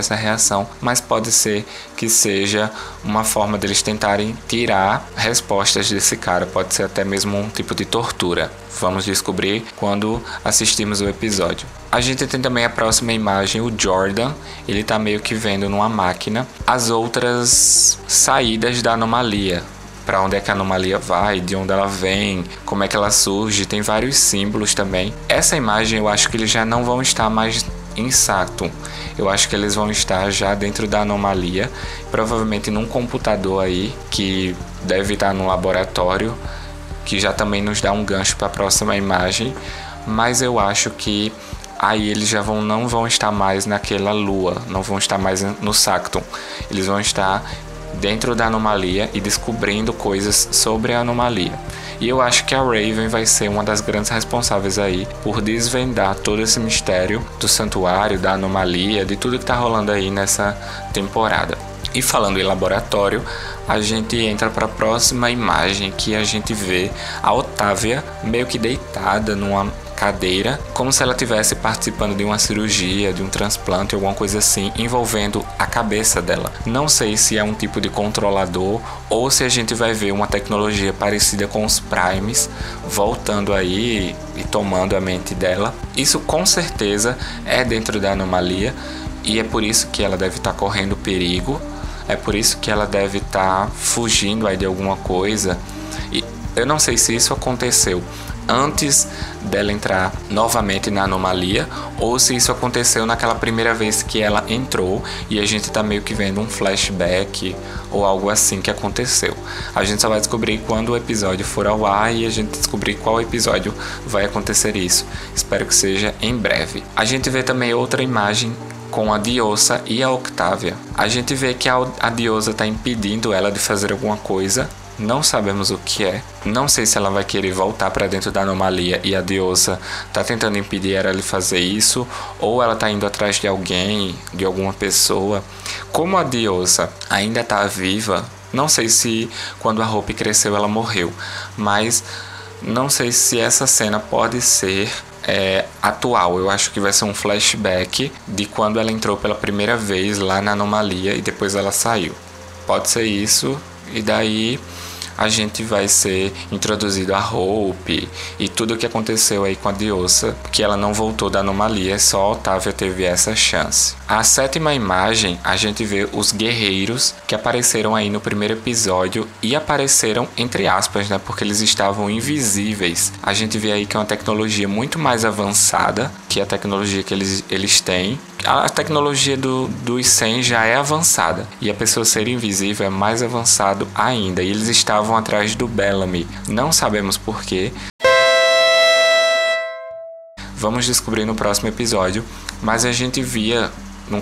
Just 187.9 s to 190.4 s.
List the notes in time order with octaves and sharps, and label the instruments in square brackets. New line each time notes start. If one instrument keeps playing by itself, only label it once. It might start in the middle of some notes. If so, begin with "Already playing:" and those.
[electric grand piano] C5 [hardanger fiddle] E5